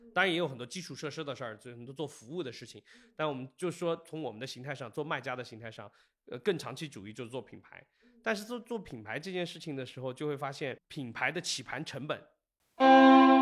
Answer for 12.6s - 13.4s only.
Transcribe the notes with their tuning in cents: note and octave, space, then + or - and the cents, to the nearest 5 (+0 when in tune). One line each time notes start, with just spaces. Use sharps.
C4 +30 F4 -45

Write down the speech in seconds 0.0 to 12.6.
当然也有很多基础设施的事儿，就很多做服务的事情。但我们就说从我们的形态上，做卖家的形态上，呃，更长期主义就是做品牌。但是做做品牌这件事情的时候，就会发现品牌的起盘成本